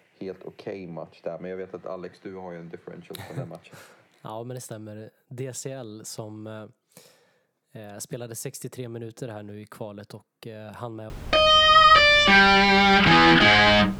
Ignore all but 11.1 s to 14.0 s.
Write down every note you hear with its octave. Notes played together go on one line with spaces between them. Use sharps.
D#5
D5
G3
E3 B3
G#2 G#3